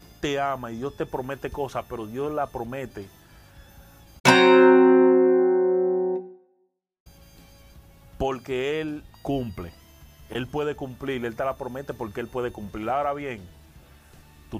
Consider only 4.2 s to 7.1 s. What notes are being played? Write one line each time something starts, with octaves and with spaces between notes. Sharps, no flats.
F#3 C4 A#5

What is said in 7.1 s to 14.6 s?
porque Él cumple. Él puede cumplir, Él te la promete porque Él puede cumplir. Ahora bien, tú